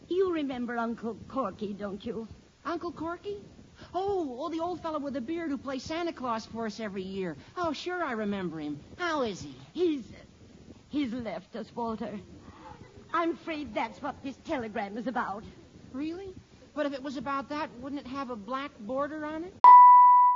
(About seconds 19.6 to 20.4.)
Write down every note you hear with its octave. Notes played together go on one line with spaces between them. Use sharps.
B5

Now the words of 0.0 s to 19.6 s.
You remember Uncle Corky, don't you? Uncle Corky? Oh, oh, the old fellow with the beard who plays Santa Claus for us every year. Oh, sure, I remember him. How is he? He's. He's left us, Walter. I'm afraid that's what this telegram is about. Really? But if it was about that, wouldn't it have a black border on it?